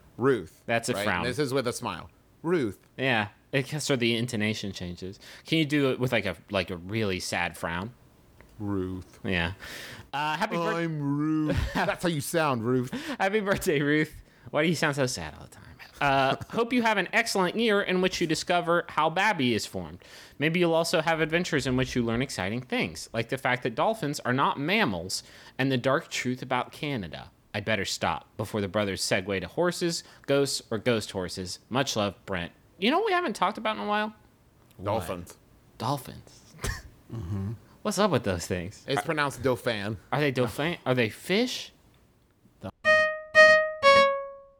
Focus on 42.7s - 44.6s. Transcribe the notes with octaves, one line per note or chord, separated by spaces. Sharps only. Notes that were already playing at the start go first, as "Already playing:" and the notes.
D#5
D#5
C#5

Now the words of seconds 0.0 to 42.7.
Ruth. That's a frown. This is with a smile. Ruth. Yeah, it so the intonation changes. Can you do it with like a like a really sad frown? Ruth. Yeah. Uh, happy birthday. I'm Ruth. That's how you sound, Ruth. Happy birthday, Ruth. Why do you sound so sad all the time? Uh, hope you have an excellent year in which you discover how Babby is formed. Maybe you'll also have adventures in which you learn exciting things, like the fact that dolphins are not mammals and the dark truth about Canada. I'd better stop before the brothers segue to horses, ghosts, or ghost horses. Much love, Brent. You know what we haven't talked about in a while? Dolphins. Dolphins. mm-hmm. What's up with those things? It's pronounced Dauphin. Are they dauphin? Are they fish? The